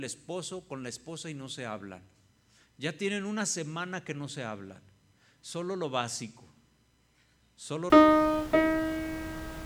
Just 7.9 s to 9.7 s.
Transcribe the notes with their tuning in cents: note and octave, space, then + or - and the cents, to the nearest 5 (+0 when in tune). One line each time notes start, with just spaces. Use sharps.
D#4 -15
D#4 +35